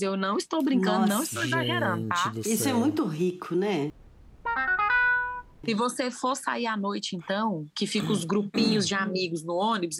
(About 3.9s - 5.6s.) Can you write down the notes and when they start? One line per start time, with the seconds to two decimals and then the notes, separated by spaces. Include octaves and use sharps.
4.45 A#4
4.56 C4
4.68 F#4
4.79 G#4
4.90 B4